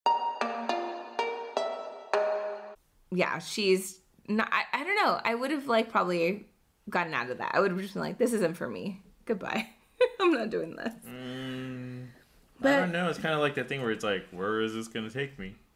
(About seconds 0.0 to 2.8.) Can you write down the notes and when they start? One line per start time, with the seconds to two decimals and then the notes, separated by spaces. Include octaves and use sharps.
0.06 A#5
0.41 A#3
0.69 F4
1.19 A#4
1.57 E5
2.13 G#3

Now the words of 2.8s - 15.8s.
yeah she's not I, I don't know i would have like probably gotten out of that i would have just been like this isn't for me goodbye i'm not doing this Mm, But- I don't know. It's kind of like that thing where it's like, where is this gonna take me?